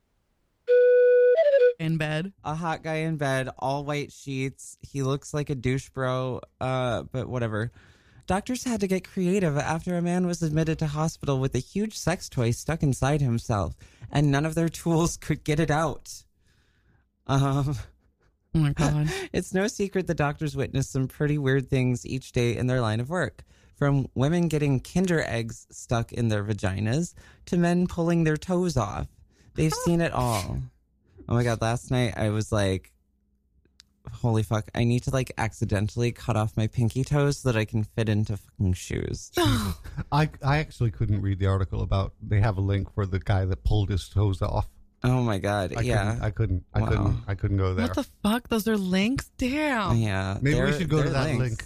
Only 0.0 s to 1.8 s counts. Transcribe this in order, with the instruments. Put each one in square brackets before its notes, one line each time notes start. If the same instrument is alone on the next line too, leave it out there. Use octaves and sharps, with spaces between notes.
[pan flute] B4
E5
D5
C#5
B4